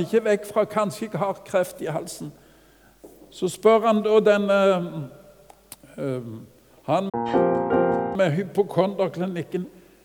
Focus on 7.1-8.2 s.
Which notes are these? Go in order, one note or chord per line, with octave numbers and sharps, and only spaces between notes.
A#2
F3 C4 G4 A#4
A#2
F3 C4 G4 A#4
A#2